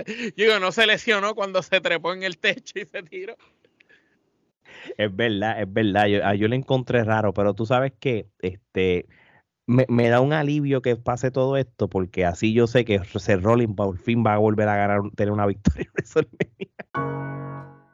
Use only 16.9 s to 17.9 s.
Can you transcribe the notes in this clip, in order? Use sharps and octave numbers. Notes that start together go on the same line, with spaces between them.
F#1 C#3 A#3 C#6 F#6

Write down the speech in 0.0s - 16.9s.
Yo digo, no se lesionó cuando se trepó en el techo y se tiró. es verdad, es verdad. Yo, yo lo encontré raro, pero tú sabes que este me, me, da un alivio que pase todo esto, porque así yo sé que Seth Rollins por fin va a volver a ganar, tener una victoria en WrestleMania.